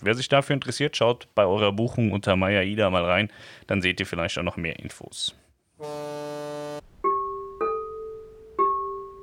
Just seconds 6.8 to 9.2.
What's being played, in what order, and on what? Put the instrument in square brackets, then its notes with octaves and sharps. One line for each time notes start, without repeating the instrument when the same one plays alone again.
[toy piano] G4
A4
G4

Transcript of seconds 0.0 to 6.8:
Wer sich dafür interessiert, schaut bei eurer Buchung unter Maya mal rein, dann seht ihr vielleicht auch noch mehr Infos.